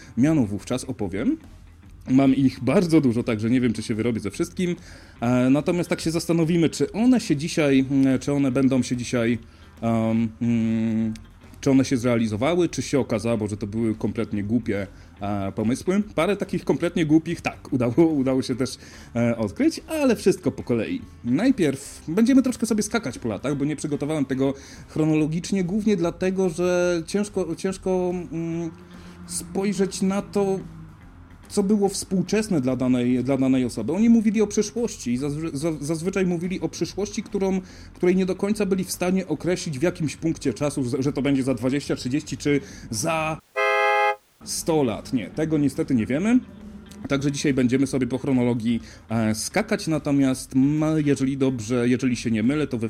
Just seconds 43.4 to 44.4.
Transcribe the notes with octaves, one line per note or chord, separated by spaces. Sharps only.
G#4 C5 E5 G#5